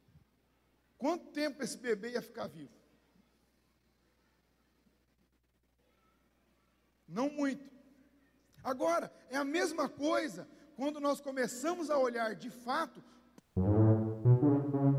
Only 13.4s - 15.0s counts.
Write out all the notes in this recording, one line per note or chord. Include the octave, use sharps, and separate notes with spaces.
F#2
G#2
A2
B2
D3
C#3
C#3